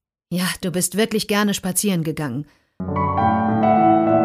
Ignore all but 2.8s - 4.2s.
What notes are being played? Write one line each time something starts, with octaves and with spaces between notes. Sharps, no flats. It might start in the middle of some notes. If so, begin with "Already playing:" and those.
Already playing: F#2
D3
B5 C#6
A2 F5 G5
A2
E5 F#5
E3
A#2 E5 F#5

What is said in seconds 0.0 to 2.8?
Ja, du bist wirklich gerne spazieren gegangen.